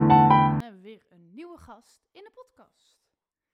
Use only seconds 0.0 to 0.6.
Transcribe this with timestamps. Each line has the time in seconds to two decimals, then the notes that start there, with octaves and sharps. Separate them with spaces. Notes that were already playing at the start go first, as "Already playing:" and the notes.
Already playing: E2 D3 A3
0.10 F#5 A5
0.30 G5 B5